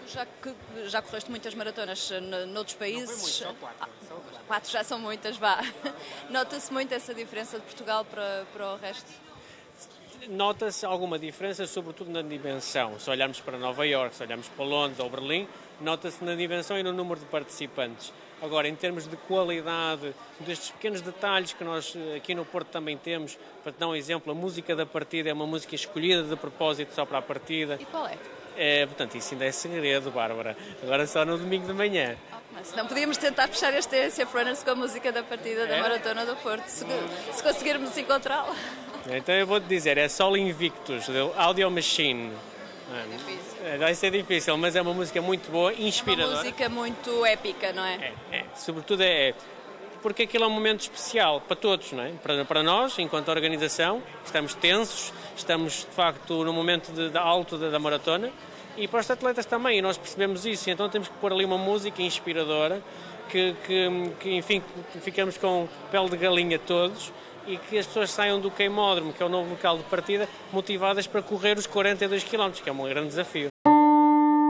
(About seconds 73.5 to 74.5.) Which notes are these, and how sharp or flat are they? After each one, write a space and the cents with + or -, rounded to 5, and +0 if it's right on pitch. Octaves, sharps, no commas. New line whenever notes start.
D4 +25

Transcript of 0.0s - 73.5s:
Já, que, já correste muitas maratonas noutros países? Não foi muito, só quatro. Ah, quatro já são muitas, vá. Nota-se muito essa diferença de Portugal para, para o resto? Nota-se alguma diferença, sobretudo na dimensão. Se olharmos para Nova Iorque, se olharmos para Londres ou Berlim, nota-se na dimensão e no número de participantes. Agora, em termos de qualidade, destes pequenos detalhes que nós eh, aqui no Porto também temos, para te dar um exemplo, a música da partida é uma música escolhida de propósito só para a partida. E qual é? É, portanto, isso ainda é segredo, Bárbara. Agora só no domingo de manhã. Mas não podíamos tentar fechar este TSF Runners com a música da partida da é? Maratona do Porto, se, se conseguirmos encontrá-la. Então eu vou-te dizer, é Sol Invictus, do Audio Machine. É, vai ser difícil, mas é uma música muito boa, inspiradora. É uma música muito épica, não é? É, é. sobretudo é porque aquilo é um momento especial para todos, não é? Para, para nós, enquanto organização, estamos tensos, estamos de facto no momento de, de alto da, da maratona e para os atletas também, e nós percebemos isso, então temos que pôr ali uma música inspiradora que, que, que enfim, ficamos com pele de galinha todos e que as pessoas saiam do queimódromo, que é o novo local de partida, motivadas para correr os 42 km, que é um grande desafio.